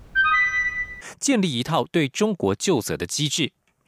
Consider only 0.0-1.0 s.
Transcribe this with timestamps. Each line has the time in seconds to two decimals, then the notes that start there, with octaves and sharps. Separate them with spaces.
0.15 G6
0.24 D#6
0.33 B6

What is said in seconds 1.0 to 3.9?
建立一套对中国救责的机制。